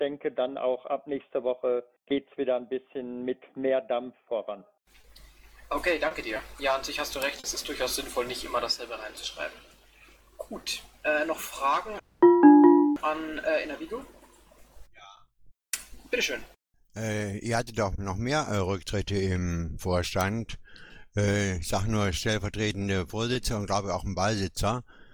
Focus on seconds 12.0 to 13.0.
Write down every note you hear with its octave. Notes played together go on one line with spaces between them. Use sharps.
F4
D4
F4